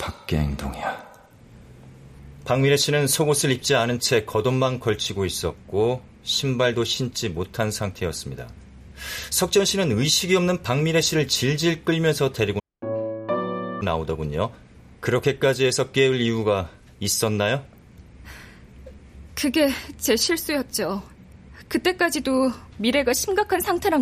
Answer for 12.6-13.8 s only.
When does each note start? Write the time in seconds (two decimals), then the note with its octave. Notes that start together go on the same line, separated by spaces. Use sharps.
12.82 A2 C#5
13.28 F#3 B3 D5